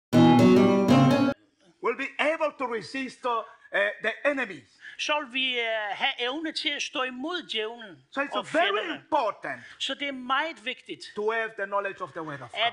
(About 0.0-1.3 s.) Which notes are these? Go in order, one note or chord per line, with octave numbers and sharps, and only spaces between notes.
B2 E3
F#3
G3
C#3 C4
C#4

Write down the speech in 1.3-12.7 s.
We'll be able to resist uh, the enemies. Så vil vi øh, have evne til at stå imod djævlen So it's og very important Så det er meget vigtigt to have the knowledge of the word of at